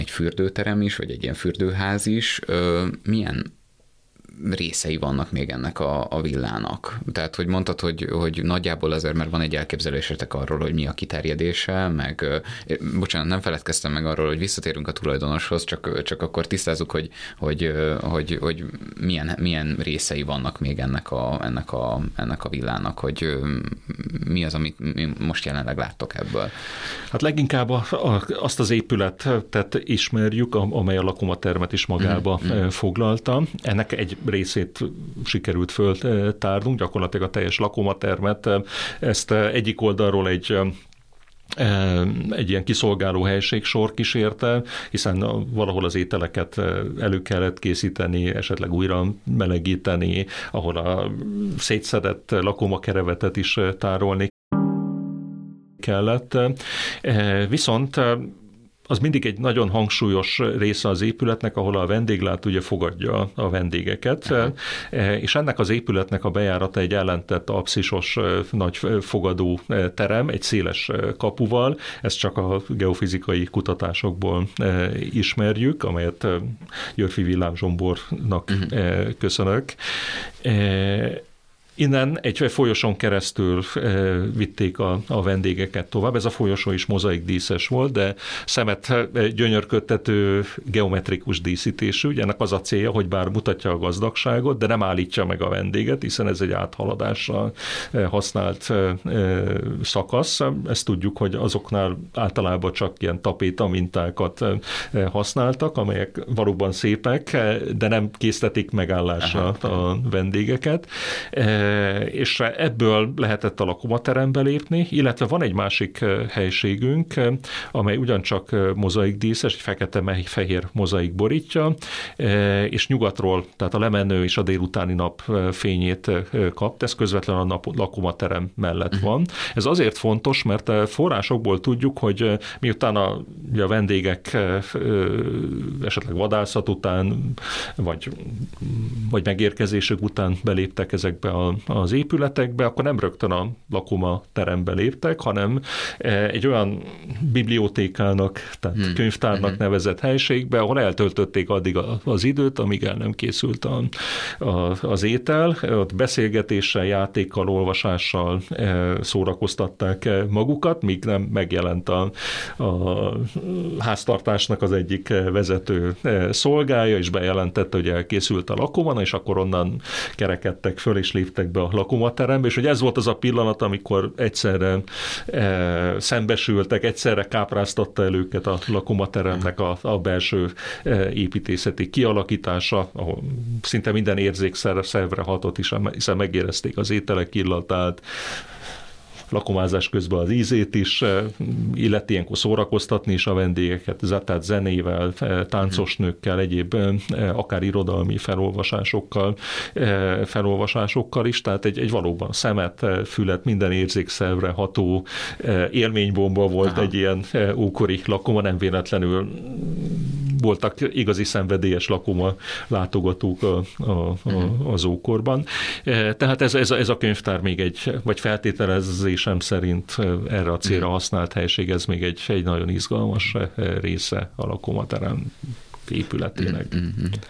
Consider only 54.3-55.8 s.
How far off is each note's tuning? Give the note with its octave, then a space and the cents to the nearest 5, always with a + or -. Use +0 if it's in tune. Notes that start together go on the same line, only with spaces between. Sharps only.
D#3 +0 G3 +0 C#4 +0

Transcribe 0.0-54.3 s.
egy fürdőterem is, vagy egy ilyen fürdőház is. Milyen részei vannak még ennek a, a villának. Tehát, hogy mondtad, hogy, hogy nagyjából azért, mert van egy elképzelésetek arról, hogy mi a kiterjedése, meg, bocsánat, nem feledkeztem meg arról, hogy visszatérünk a tulajdonoshoz, csak, csak akkor tisztázzuk, hogy, hogy, hogy, hogy milyen, milyen részei vannak még ennek a, ennek, a, ennek a villának, hogy mi az, amit most jelenleg láttok ebből. Hát leginkább a, a, azt az épületet ismerjük, amely a lakomatermet is magába mm-hmm. foglalta. Ennek egy részét sikerült föltárnunk, gyakorlatilag a teljes lakomatermet. Ezt egyik oldalról egy egy ilyen kiszolgáló helység sor kísérte, hiszen valahol az ételeket elő kellett készíteni, esetleg újra melegíteni, ahol a szétszedett lakomakerevetet is tárolni